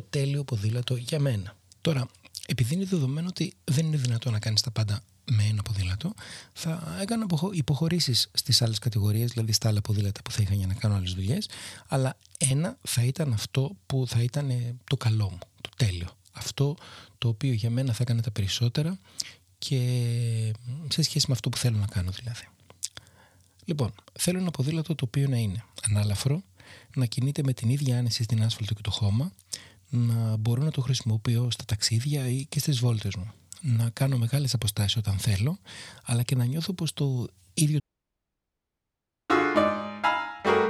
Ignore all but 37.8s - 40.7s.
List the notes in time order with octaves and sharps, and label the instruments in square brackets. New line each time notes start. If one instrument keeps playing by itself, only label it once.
[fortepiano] D3 F4 F#4 G#4 E6
G#2 D#4 D5
F5 G#5 A#5 B5 E6 F6
G3 A3 F#4 G#4 A#4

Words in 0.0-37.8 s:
τέλειο ποδήλατο για μένα. Τώρα, επειδή είναι δεδομένο ότι δεν είναι δυνατό να κάνεις τα πάντα με ένα ποδήλατο, θα έκανα υποχωρήσεις στις άλλες κατηγορίες, δηλαδή στα άλλα ποδήλατα που θα είχα για να κάνω άλλες δουλειές. Αλλά ένα θα ήταν αυτό που θα ήταν ε, το καλό μου, το τέλειο. Αυτό το οποίο για μένα θα έκανε τα περισσότερα και σε σχέση με αυτό που θέλω να κάνω δηλαδή. Λοιπόν, θέλω ένα ποδήλατο το οποίο να είναι ανάλαφρο, να κινείται με την ίδια άνεση στην άσφαλτο και το χώμα, να μπορώ να το χρησιμοποιώ στα ταξίδια ή και στις βόλτες μου να κάνω μεγάλες αποστάσεις όταν θέλω, αλλά και να νιώθω πως το ίδιο